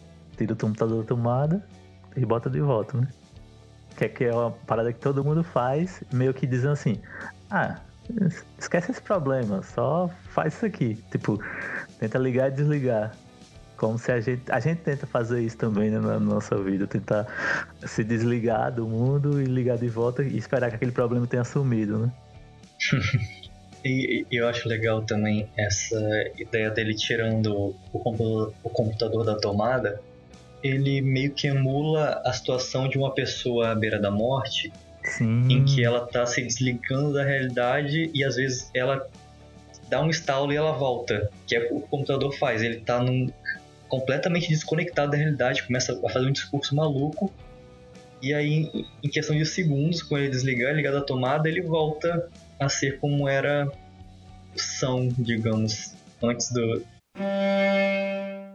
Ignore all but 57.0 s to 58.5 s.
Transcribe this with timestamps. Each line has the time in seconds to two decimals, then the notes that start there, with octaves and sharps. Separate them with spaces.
57.18 G3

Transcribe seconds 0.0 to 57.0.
Tira o computador da tomada e bota de volta, né? Que é, que é uma parada que todo mundo faz, meio que dizendo assim, ah, esquece esse problema, só faz isso aqui. Tipo, tenta ligar e desligar. Como se a gente. A gente tenta fazer isso também né, na nossa vida, tentar se desligar do mundo e ligar de volta e esperar que aquele problema tenha sumido, né? E, e eu acho legal também essa ideia dele tirando o computador, o computador da tomada. Ele meio que emula a situação de uma pessoa à beira da morte Sim. em que ela tá se desligando da realidade e às vezes ela dá um estalo e ela volta, que é o que o computador faz. Ele tá num, completamente desconectado da realidade, começa a fazer um discurso maluco e aí em- questão de segundos, com ele desligar ligar da tomada, ele volta a ser como era são, digamos, antes do,